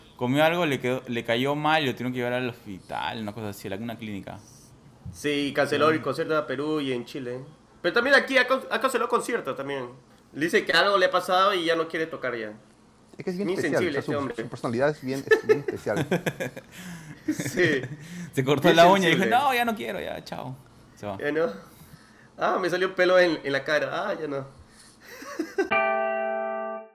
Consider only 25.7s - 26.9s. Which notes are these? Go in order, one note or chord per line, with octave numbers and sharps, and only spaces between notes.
A3 G4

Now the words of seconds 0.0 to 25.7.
comió algo, le, quedó, le cayó mal y lo tuvieron que llevar al hospital, una cosa así, a alguna clínica. Sí, canceló el concierto en Perú y en Chile. Pero también aquí ha, ha cancelado conciertos también. Dice que algo le ha pasado y ya no quiere tocar ya. Es que es bien Muy especial. sensible o sea, su, este hombre. su personalidad es bien, es bien especial. Sí. Se cortó Bien la uña y dijo, no, ya no quiero, ya, chao. Se va. Ya no. Ah, me salió pelo en, en la cara. Ah, ya no.